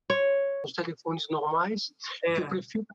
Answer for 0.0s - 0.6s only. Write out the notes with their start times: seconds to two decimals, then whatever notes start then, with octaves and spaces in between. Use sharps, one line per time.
0.10 C#5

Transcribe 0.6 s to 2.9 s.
os telefones normais. É. Que o prefixo